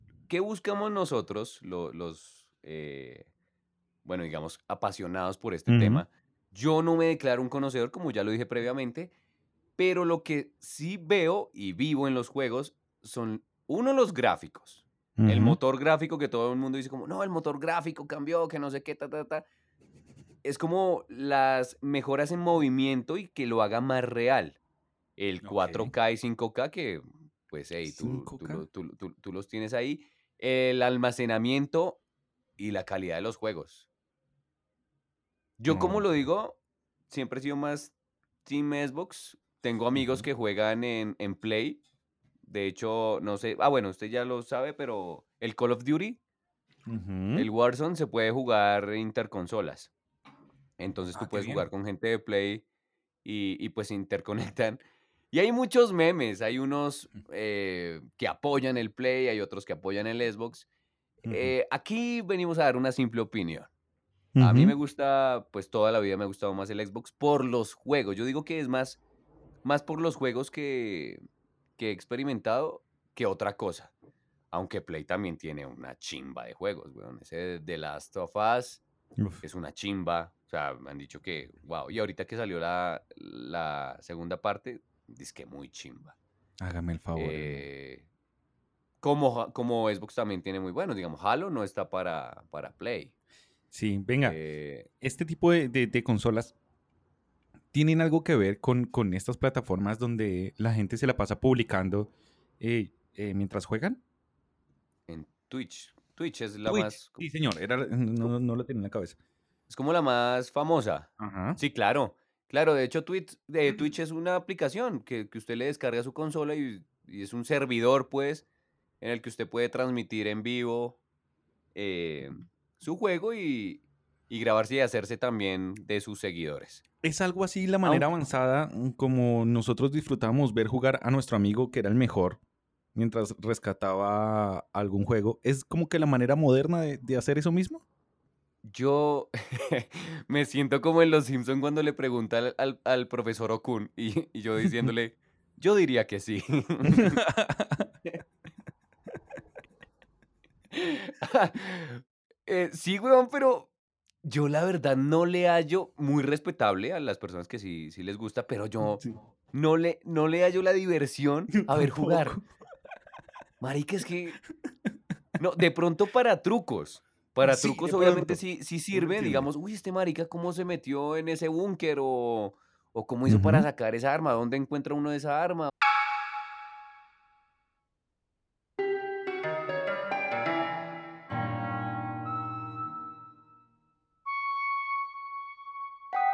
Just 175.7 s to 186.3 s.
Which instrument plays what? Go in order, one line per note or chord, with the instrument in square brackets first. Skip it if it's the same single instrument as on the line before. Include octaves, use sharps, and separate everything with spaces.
[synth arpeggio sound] G#5 C#6 E6 C#7
[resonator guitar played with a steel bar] G4
F#4
D#3
C#5
G3
G5
A#2
E3
[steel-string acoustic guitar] G2 A#2 D#3 [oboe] C#4
[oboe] E6
[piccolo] C#6
C#6
[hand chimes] F#5 G5 D#6 [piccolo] B6